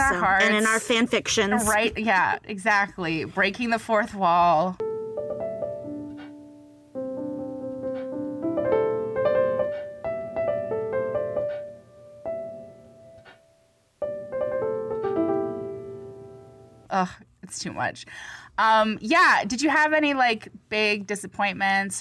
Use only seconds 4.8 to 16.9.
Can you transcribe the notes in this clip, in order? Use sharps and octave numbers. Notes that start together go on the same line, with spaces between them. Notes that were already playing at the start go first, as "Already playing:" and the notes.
Already playing: A4
D5
D5
E5
D5
D4
C4
D4
C4
C4
C4
D4
E4
D5
C5
A4
C5
D5
C5
D5
E5
E5
D5
A4
C5
D5
D5
E5
D5
C5
D5
C5
A4
A4
G4
E4
G4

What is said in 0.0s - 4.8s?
our So- hearts. and in our fan fictions. Right? Yeah, exactly. Breaking the fourth wall.